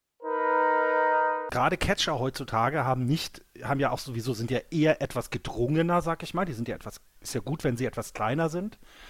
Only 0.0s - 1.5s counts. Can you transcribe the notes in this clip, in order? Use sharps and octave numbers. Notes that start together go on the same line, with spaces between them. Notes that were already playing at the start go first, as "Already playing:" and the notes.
D#4 A#4 B4